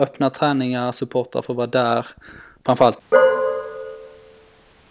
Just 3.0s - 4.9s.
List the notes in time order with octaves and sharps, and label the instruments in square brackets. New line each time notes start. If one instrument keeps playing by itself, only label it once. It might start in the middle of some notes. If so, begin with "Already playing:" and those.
[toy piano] A4 C5 D5 C6